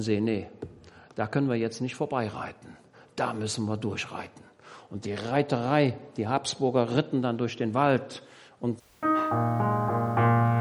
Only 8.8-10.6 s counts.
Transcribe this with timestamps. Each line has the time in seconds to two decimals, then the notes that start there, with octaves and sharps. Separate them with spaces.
9.03 D#4
9.31 A#2
9.60 G#3
9.88 A#2
10.17 A#2